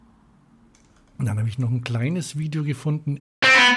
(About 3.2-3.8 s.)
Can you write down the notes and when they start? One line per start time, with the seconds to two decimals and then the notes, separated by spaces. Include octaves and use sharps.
3.44 C4
3.55 B3